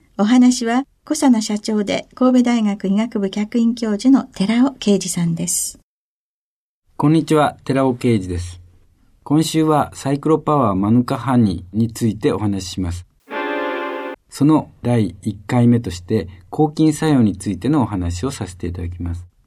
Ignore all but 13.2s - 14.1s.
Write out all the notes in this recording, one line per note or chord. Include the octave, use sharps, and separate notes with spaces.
C#4 D4 F4 G4 G#4 C5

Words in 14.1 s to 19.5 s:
その第1回目として、抗菌作用についてのお話をさせていただきます。